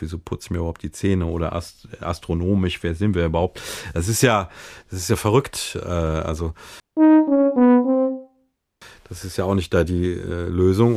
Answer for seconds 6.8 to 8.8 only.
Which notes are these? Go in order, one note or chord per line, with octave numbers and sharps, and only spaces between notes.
D#4
C#4
B3
C4